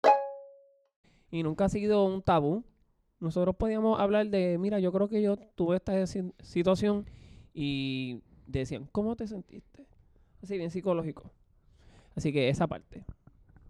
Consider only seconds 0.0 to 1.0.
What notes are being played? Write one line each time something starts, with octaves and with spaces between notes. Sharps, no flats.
C#5 E5 G#5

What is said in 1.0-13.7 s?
y nunca ha sido un tabú. Nosotros podíamos hablar de, mira, yo creo que yo tuve esta si- situación y decían, ¿cómo te sentiste? Así bien psicológico. Así que esa parte.